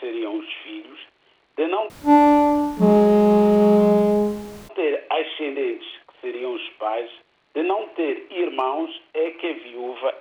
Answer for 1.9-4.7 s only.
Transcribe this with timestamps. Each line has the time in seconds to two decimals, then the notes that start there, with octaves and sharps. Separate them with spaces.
2.04 D4
2.80 F#3 G#3